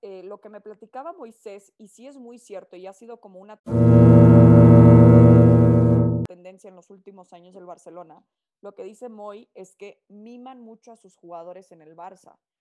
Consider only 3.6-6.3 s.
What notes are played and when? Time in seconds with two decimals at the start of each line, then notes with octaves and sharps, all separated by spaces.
3.70 E2 A#2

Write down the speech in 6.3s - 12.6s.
tendencia en los últimos años del Barcelona, lo que dice Moy es que miman mucho a sus jugadores en el Barça.